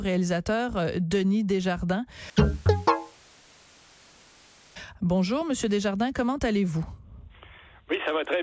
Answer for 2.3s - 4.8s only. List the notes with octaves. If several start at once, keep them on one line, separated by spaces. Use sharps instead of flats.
A1 D2 D3 G#3 F6 G6
F#2 G#4
E4 A#4 C#5 G#5 A5 C6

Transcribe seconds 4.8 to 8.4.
Bonjour, Monsieur Desjardins, comment allez-vous? Oui, ça va très